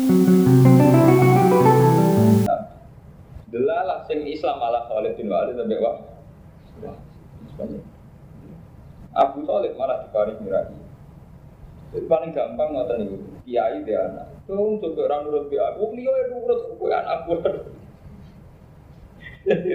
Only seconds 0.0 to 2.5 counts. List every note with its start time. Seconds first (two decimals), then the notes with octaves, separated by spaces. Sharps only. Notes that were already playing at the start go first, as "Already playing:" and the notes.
Already playing: C4
0.09 F#3
0.28 F#3
0.46 C3
0.65 F#3 C4
0.80 D4
0.85 C3
0.94 E4
1.03 C3 F#4
1.22 F#3 F#4
1.36 G4
1.42 F#3
1.51 B4
1.60 C3
1.66 A4
1.80 E3
1.98 G3
2.17 A2